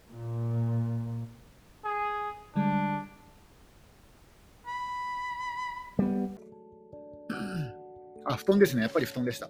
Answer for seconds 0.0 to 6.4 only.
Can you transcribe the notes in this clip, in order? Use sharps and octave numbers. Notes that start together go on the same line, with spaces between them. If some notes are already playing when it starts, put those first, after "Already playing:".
A#2
G#4
D3 G3 G#3 D4
B5
G3 B3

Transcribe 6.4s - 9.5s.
あ、布団ですね。やっぱり布団でした。